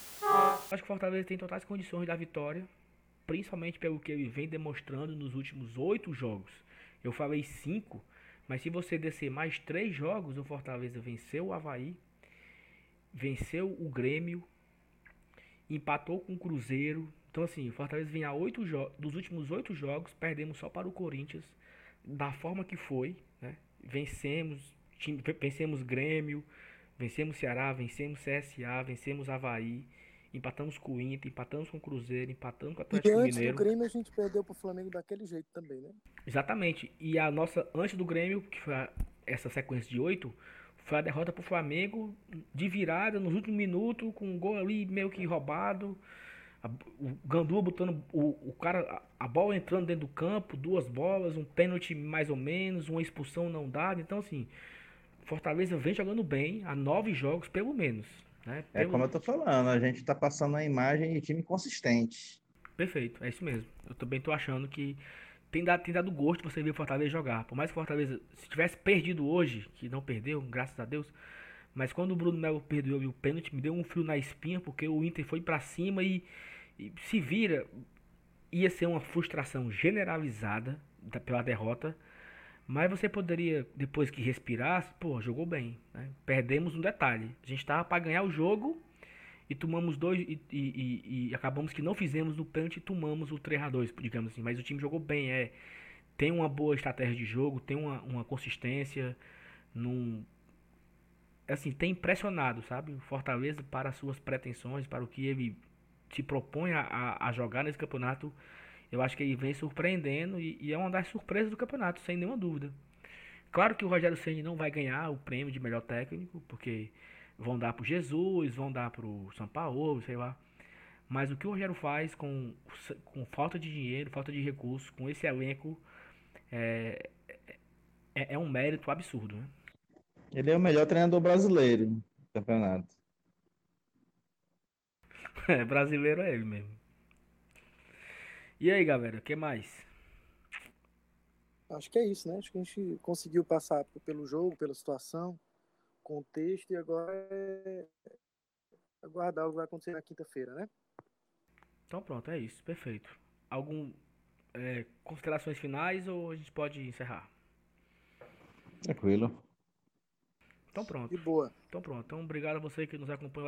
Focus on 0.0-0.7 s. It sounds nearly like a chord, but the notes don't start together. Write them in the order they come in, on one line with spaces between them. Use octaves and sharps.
G#4 G4 D3 G3 F#3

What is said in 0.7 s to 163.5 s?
acho que o Fortaleza tem totais condições da vitória principalmente pelo que ele vem demonstrando nos últimos oito jogos. Eu falei cinco, mas se você descer mais três jogos, o Fortaleza venceu o Havaí, venceu o Grêmio, empatou com o Cruzeiro. Então, assim, o Fortaleza vem a oito dos últimos oito jogos, perdemos só para o Corinthians, da forma que foi, né? Vencemos, vencemos Grêmio, vencemos Ceará, vencemos CSA, vencemos Havaí empatamos com o Inter, empatamos com o Cruzeiro, empatamos com o Atlético e antes Mineiro. do Grêmio a gente perdeu pro Flamengo daquele jeito também, né? Exatamente. E a nossa, antes do Grêmio, que foi a, essa sequência de oito, foi a derrota pro Flamengo de virada nos últimos minutos, com um gol ali meio que roubado. A, o Gandula botando o, o cara, a, a bola entrando dentro do campo, duas bolas, um pênalti mais ou menos, uma expulsão não dada. Então, assim, Fortaleza vem jogando bem há nove jogos, pelo menos. Né? É como eu tô falando, a gente tá passando a imagem de time consistente. Perfeito, é isso mesmo. Eu também tô achando que tem dado, tem dado gosto você ver o Fortaleza jogar. Por mais que o Fortaleza, se tivesse perdido hoje, que não perdeu, graças a Deus, mas quando o Bruno Melo perdeu o pênalti, me deu um frio na espinha, porque o Inter foi para cima e, e, se vira. Ia ser uma frustração generalizada pela derrota. Mas você poderia, depois que respirasse, pô, jogou bem. Né? Perdemos um detalhe. A gente estava para ganhar o jogo e tomamos dois. E, e, e, acabamos que não fizemos no pênalti e tomamos o 3 a 2 digamos assim. Mas o time jogou bem. É, tem uma boa estratégia de jogo, tem uma, uma consistência. Num, assim, tem impressionado, sabe? O Fortaleza para as suas pretensões, para o que ele se propõe a, a jogar nesse campeonato eu acho que ele vem surpreendendo e, e é uma das surpresas do campeonato, sem nenhuma dúvida. Claro que o Rogério Ceni não vai ganhar o prêmio de melhor técnico, porque vão dar pro Jesus, vão dar pro São Paulo, sei lá. Mas o que o Rogério faz com, com falta de dinheiro, falta de recursos, com esse elenco, é, é, é um mérito absurdo. Né? Ele é o melhor treinador brasileiro do campeonato. É, brasileiro é ele mesmo. E aí, galera, o que mais? Acho que é isso, né? Acho que a gente conseguiu passar pelo jogo, pela situação, contexto, e agora é aguardar o que vai acontecer na quinta-feira, né? Então pronto, é isso, perfeito. Algum é, considerações finais ou a gente pode encerrar? Tranquilo. Então pronto. De boa. Então pronto. Então obrigado a você que nos acompanhou